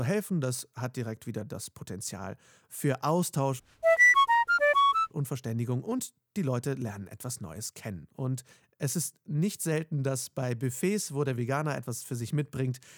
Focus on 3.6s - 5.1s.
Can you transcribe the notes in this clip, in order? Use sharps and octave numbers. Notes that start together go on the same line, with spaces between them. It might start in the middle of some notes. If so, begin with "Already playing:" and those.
E5
B6
C#6
A#5
F6
D5
C#6
E6